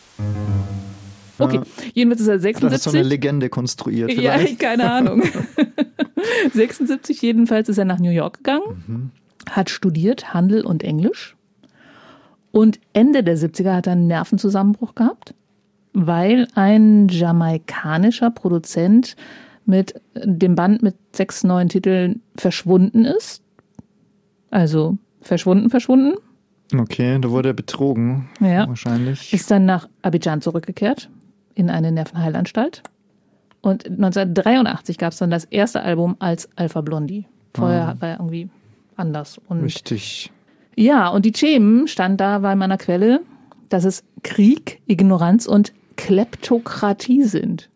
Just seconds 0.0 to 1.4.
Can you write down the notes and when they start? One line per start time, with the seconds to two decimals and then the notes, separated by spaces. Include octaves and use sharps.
0.19 G#2
0.35 G#2
0.47 G2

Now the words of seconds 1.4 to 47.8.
Okay, jedenfalls ist er 76. Das ist so eine Legende konstruiert. Vielleicht. Ja, keine Ahnung. 76 jedenfalls ist er nach New York gegangen, mhm. hat studiert Handel und Englisch. Und Ende der 70er hat er einen Nervenzusammenbruch gehabt, weil ein jamaikanischer Produzent mit dem Band mit sechs neuen Titeln verschwunden ist. Also verschwunden, verschwunden. Okay, da wurde er betrogen. Ja. Wahrscheinlich. Ist dann nach Abidjan zurückgekehrt in eine Nervenheilanstalt. Und 1983 gab es dann das erste Album als Alpha Blondie. Vorher ah. war er irgendwie anders. Und Richtig. Ja, und die Themen stand da bei meiner Quelle, dass es Krieg, Ignoranz und Kleptokratie sind.